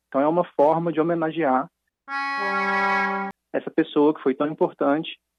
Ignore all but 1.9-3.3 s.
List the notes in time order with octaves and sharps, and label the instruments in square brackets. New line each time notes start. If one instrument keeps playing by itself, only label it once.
[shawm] C#4
[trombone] G3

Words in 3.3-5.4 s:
essa pessoa que foi tão importante